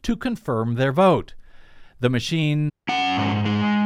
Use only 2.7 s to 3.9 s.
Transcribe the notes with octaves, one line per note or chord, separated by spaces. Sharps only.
C#4 F#5
G#2
G#3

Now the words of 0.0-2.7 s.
to confirm their vote. The machine